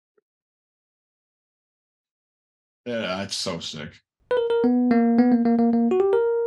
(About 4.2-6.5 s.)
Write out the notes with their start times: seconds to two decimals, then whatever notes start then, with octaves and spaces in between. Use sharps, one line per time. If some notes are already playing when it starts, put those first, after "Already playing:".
4.31 B4
4.37 A#4
4.50 A#4
4.64 B3
4.91 A#3
5.18 B3
5.32 A#3
5.46 A#3
5.58 A#3
5.73 A#3
5.91 F#4
6.00 G4
6.13 A#4